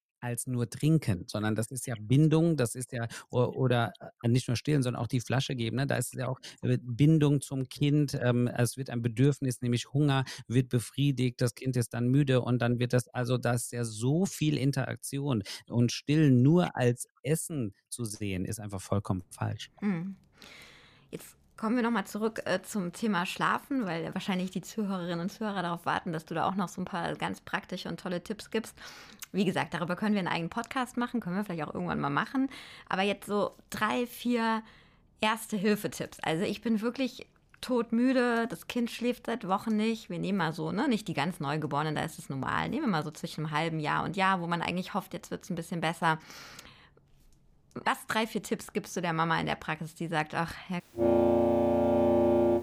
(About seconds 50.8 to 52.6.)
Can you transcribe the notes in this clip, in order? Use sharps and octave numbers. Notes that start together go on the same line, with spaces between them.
F2 A#2